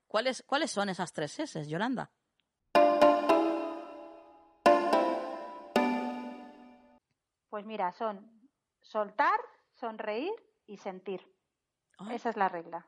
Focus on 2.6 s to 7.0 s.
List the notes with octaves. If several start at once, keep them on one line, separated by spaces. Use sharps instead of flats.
D4 F4
D4 F4
E4 G#4
D4 F4
C4 E4
B3 D4